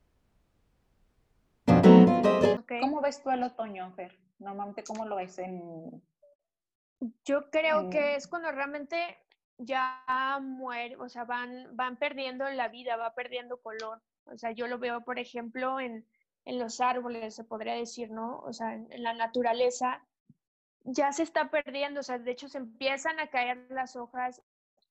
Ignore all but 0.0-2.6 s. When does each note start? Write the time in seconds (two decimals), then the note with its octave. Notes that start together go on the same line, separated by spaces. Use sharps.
1.68 F2 B2 C#4 D4
1.83 F#3 A3 B3 C4 D#4 E4
2.07 F4
2.23 G4 G#4 C5 D#5 E5
2.41 G#4 A4 D5 D#5